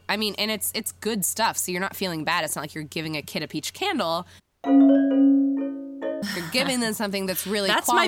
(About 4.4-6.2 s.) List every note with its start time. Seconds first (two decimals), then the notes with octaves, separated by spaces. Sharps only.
4.64 C#4 F4 A4 C5 F5
4.80 E5
4.89 C#5
4.95 D5
5.11 C#4 F4 A4 C5
5.57 E4 A4 C#5
6.02 E4 A4 C#5 D#5